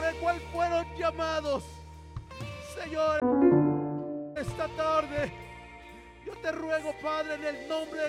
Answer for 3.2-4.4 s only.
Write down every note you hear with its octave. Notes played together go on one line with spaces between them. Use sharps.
B3
C#4
F4
D3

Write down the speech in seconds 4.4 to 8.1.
esta tarde, yo te ruego, Padre, en el nombre